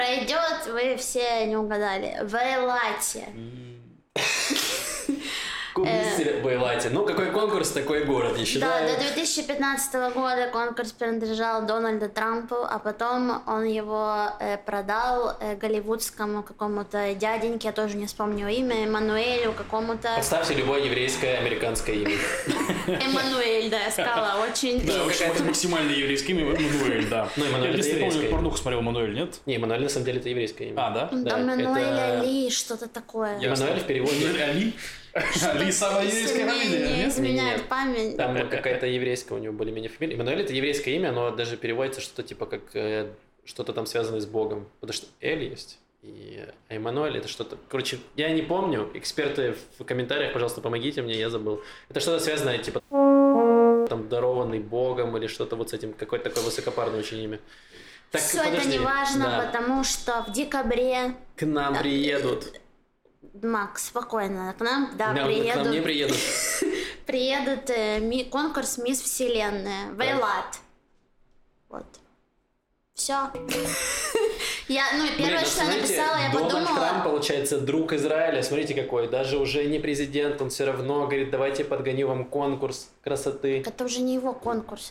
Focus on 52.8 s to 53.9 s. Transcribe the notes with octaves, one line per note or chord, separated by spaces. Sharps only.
C#4
A#3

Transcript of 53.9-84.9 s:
там дарованный Богом или что-то вот с этим, какое-то такое высокопарное очень имя. Так, Все подожди. это не важно, да. потому что в декабре... К нам приедут Макс, спокойно, к нам, да, да приедут. К нам не приедут. приедут э, ми, конкурс Мисс Вселенная в Эйлат. Вот. Все. Я, ну, первое, Блин, что я написала, я Дональд подумала... Трамп, получается, друг Израиля, смотрите какой, даже уже не президент, он все равно говорит, давайте подгоню вам конкурс красоты. Это уже не его конкурс,